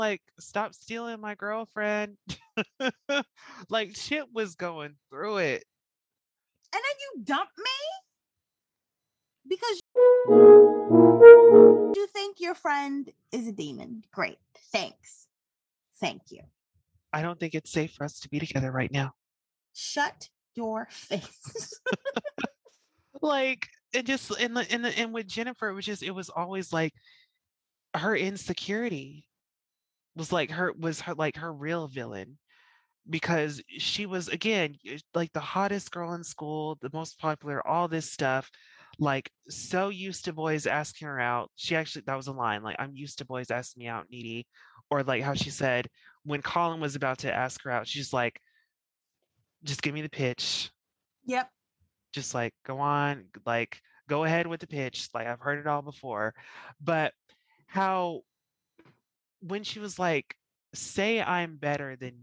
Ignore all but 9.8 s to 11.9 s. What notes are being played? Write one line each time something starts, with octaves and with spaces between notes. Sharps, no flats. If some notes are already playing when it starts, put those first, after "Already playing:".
B4
B2 A#3 D#4 G#4
A#2 A#3 E4
A#4
A#2 A#3 D#4 G#4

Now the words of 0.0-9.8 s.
like, "Stop stealing my girlfriend." like shit was going through it. and then you dump me because